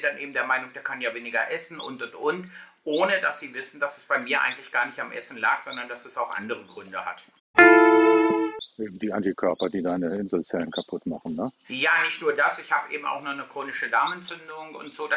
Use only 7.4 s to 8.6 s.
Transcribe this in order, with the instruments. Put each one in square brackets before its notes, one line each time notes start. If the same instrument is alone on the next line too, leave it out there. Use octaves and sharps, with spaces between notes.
[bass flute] E4 [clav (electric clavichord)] F4 [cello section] A4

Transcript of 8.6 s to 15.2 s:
Eben die Antikörper, die deine Inselzellen kaputt machen, ne? Ja, nicht nur das, ich habe eben auch noch eine chronische Darmentzündung und so, da